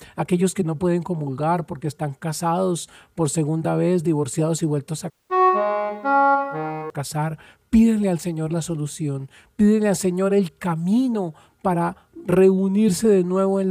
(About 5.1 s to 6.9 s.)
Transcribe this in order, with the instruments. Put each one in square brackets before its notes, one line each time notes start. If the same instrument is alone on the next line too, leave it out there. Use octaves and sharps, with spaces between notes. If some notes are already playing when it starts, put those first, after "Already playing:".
[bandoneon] F#4
G#3
C#4
D#3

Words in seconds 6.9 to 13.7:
casar, pídenle al Señor la solución, pídenle al Señor el camino para reunirse de nuevo en